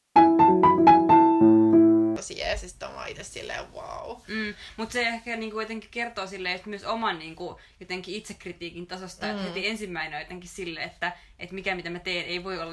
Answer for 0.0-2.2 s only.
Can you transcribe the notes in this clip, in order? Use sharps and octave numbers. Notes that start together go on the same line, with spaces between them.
E4 G#5
A5
F#3
B5
E4
G#5
E4 A5
A2
E4